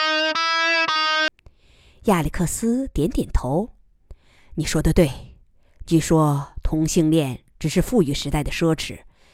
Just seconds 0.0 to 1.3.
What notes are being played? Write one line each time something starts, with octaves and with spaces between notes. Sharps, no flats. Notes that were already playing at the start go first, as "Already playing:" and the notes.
Already playing: D#4
E4
D#4